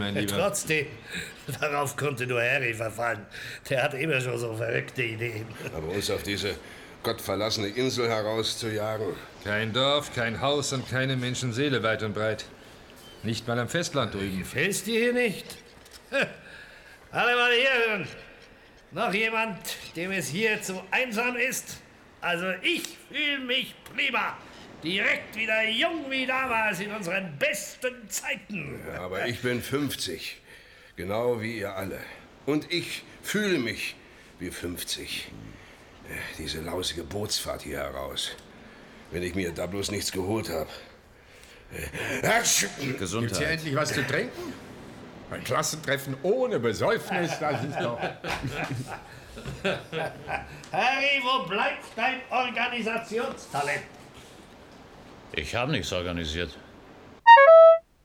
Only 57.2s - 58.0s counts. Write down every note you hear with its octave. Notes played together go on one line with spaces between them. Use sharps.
A#5
C#5
E5